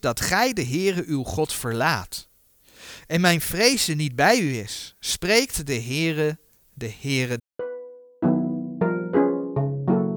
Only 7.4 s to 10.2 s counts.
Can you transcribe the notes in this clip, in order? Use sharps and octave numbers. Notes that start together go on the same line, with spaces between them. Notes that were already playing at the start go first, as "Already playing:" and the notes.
B4
D#3 F#3 B3 E4
F3 G3 A#4
C#4 F4 G#4 B4
C#3
F#3 A#3 E4 F#4 A4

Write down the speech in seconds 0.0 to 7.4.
dat gij de Heere uw God verlaat. En mijn vrezen niet bij u is, spreekt de Heere, de Heere